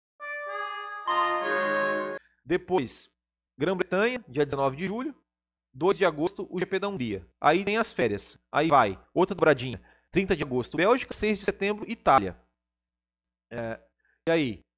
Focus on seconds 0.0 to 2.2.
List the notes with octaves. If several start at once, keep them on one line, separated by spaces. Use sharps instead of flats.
D5
G#4
F4 D#5 A5 A#5 C6
D#3 F#3 G#3 C#5